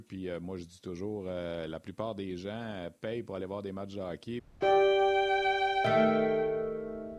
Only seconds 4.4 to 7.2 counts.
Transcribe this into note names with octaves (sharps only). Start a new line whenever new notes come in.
G4 D5 G5
D#3 A3 E5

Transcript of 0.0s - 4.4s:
Puis euh, moi, je dis toujours, euh, la plupart des gens euh, payent pour aller voir des matchs de hockey.